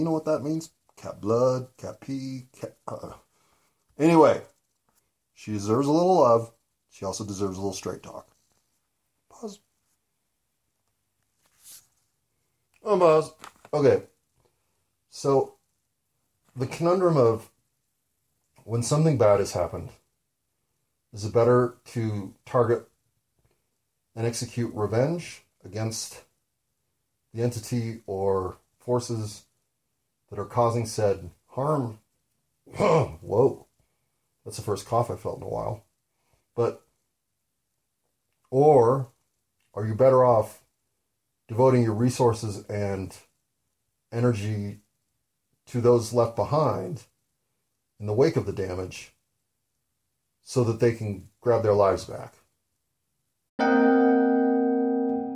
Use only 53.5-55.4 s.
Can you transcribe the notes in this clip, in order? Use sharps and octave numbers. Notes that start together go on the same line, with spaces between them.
A#3 C4 A#4 D#5 F#5 G5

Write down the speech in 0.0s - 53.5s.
you know what that means? Cat blood, cat pee, cat. Uh. Anyway, she deserves a little love. She also deserves a little straight talk. Pause. Oh, pause. Okay. So, the conundrum of when something bad has happened, is it better to target and execute revenge against the entity or forces that are causing said harm. Whoa, that's the first cough I felt in a while. But, or are you better off devoting your resources and energy to those left behind in the wake of the damage so that they can grab their lives back?